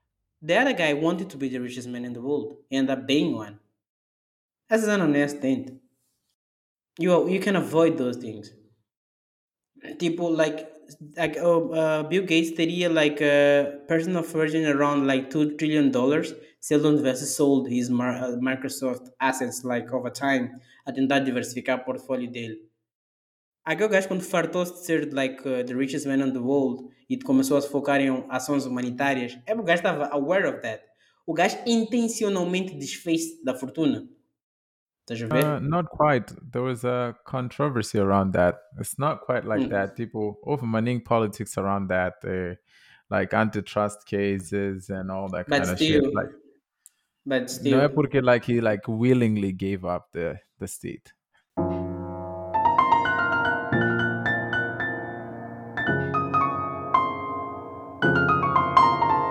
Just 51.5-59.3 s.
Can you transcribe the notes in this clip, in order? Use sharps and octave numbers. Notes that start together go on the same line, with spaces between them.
F#2 F3
A5
A#5
C6
A#5
F#6
F6
F6
F#6
A#2 F3 A6
F#6
F6
F#6
A6
F#6
A6
A6
F#2 C#3 F3 F#6
D#6
D#6
C#6
C6
F2 C#3 F3 F#6
F6
D#6
C#6
C6
C6
A#5
A#5
A5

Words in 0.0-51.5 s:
The other guy wanted to be the richest man in the world. He ended up being one. Essa an honest acidente. You, you can avoid those things. People like, like uh, uh, Bill Gates teria like a person of fortune around like two trillion dollars se ele não sold his Mar- uh, Microsoft assets like over time a tentar that diversified portfólio dele. Aquele gajo quando fartou-se de ser like uh, the richest man in the world e começou a se focar em ações humanitárias, é o gajo estava aware of that. O gajo intencionalmente desfez da fortuna. Estás a ver? Uh, not quite. There was a controversy around that. It's not quite like Mm. that. People overmanning politics around that, uh, like antitrust cases and all that but kind of still, shit. Like, but still, no é porque like he like willingly gave up the the state.